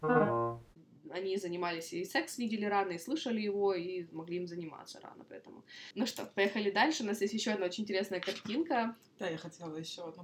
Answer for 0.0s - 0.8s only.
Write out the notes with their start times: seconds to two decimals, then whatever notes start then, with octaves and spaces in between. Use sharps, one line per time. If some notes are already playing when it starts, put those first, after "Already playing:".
0.03 D#3
0.09 B3
0.14 D#3
0.20 G#3
0.25 A#2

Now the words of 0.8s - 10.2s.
они занимались и секс видели рано, и слышали его, и могли им заниматься рано, поэтому. Ну что, поехали дальше. У нас есть еще одна очень интересная картинка. Да, я хотела еще одну